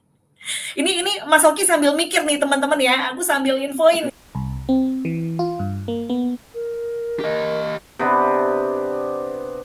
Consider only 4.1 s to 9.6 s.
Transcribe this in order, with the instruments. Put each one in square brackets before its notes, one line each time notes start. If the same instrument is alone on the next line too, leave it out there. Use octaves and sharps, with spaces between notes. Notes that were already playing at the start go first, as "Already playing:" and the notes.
[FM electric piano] C2
C4
E3
F4
G2
A#3
B3
[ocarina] A#4
[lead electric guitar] G4 D#5
[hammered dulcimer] C3 B3 D4